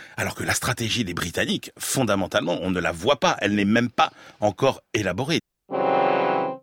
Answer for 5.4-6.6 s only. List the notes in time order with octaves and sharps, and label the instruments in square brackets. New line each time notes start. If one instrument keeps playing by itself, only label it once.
[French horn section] C#3 E3 F#3 G3 C4